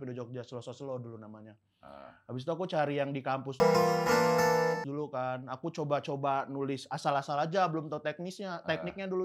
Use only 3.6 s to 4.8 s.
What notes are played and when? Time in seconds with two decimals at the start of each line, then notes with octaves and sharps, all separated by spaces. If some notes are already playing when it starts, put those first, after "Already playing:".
Already playing: E3 G3 A#3
3.75 F4
4.06 E3 A#3 D4
4.38 A4